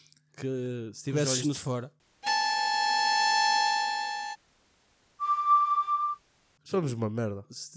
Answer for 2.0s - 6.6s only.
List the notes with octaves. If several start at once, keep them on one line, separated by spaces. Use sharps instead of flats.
G#5 A5
D6